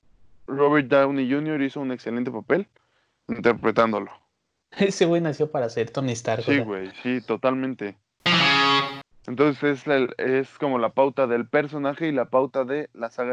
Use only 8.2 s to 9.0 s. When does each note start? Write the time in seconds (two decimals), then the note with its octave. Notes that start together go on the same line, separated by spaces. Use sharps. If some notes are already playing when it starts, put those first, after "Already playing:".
8.26 F3
8.33 E3
8.40 C#3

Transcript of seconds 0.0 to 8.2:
Robert Downey Jr. hizo un excelente papel interpretándolo. Ese güey nació para ser Tony Stark. Sí, güey, sí, totalmente.